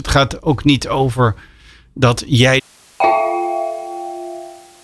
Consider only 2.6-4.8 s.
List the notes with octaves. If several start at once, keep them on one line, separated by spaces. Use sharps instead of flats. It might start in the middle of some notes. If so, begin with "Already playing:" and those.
F4 E5 F5 G5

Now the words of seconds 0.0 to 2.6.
het gaat ook niet over dat jij